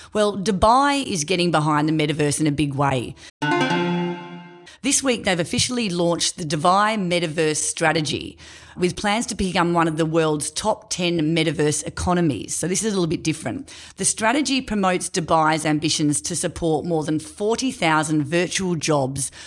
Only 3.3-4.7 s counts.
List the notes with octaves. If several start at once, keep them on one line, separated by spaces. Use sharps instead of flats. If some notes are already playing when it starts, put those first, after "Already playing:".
D3
F4
C4
F3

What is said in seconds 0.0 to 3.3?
Well, Dubai is getting behind the metaverse in a big way.